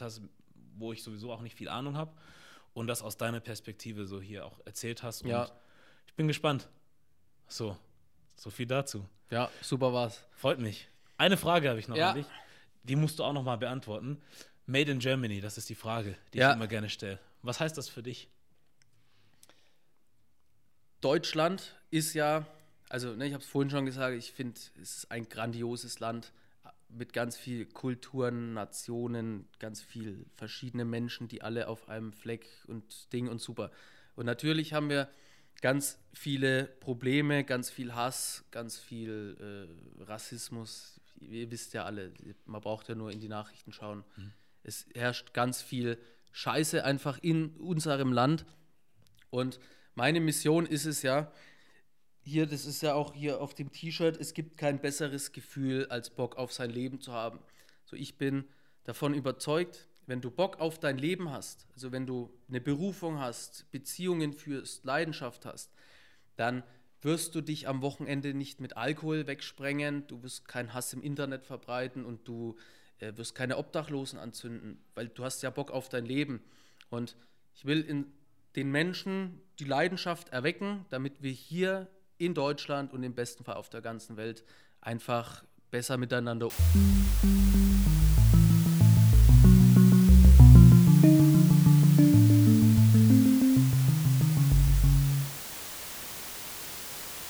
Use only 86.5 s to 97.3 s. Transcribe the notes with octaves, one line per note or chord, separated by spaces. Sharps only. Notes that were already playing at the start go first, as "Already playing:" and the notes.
E2
G3
G1
G1
G3
G1
G3
G1
D#3
A1
A2
E3
E3
E3
A2
A2
A1
B2
F#3
B2
F#3
F#3
C2
C2
B2
F3
F3
D3
D#4
D3
F3
D3
D3
F3
D4
A2
D4
A3
A2
A2
A3
C4
C4
C4
C3
C3
D#3
C3
D#3
C#3
G1
G1
C#3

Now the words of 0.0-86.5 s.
hast, wo ich sowieso auch nicht viel Ahnung habe und das aus deiner Perspektive so hier auch erzählt hast. Und Ja. ich bin gespannt. So, so viel dazu. Ja, super war's. Freut mich. Eine Frage habe ich noch Ja. an dich. Die musst du auch noch mal beantworten. Made in Germany, das ist die Frage, die Ja. ich immer gerne stelle. Was heißt das für dich? Deutschland ist ja, also ne, ich habe es vorhin schon gesagt, ich finde, es ist ein grandioses Land mit ganz viel Kulturen, Nationen, ganz viel verschiedene Menschen, die alle auf einem Fleck und Ding und super. Und natürlich haben wir ganz viele Probleme, ganz viel Hass, ganz viel äh, Rassismus. Ihr wisst ja alle, man braucht ja nur in die Nachrichten schauen. Es herrscht ganz viel Scheiße einfach in unserem Land. Und meine Mission ist es ja, hier, das ist ja auch hier auf dem T-Shirt, es gibt kein besseres Gefühl, als Bock auf sein Leben zu haben. So, ich bin davon überzeugt, wenn du Bock auf dein Leben hast, also wenn du eine Berufung hast, Beziehungen führst, Leidenschaft hast, dann wirst du dich am Wochenende nicht mit Alkohol wegsprengen, du wirst keinen Hass im Internet verbreiten und du äh, wirst keine Obdachlosen anzünden, weil du hast ja Bock auf dein Leben. Und ich will in den Menschen die Leidenschaft erwecken, damit wir hier in Deutschland und im besten Fall auf der ganzen Welt einfach besser miteinander